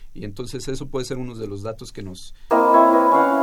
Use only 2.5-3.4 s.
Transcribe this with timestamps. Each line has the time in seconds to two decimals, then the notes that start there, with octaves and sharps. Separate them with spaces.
2.51 A#3 C4 E4 D#5
2.74 C4 E4 C#5
2.93 B4 D#5
3.12 C#4 E4 F5 F#5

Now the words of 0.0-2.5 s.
y entonces eso puede ser uno de los datos que nos,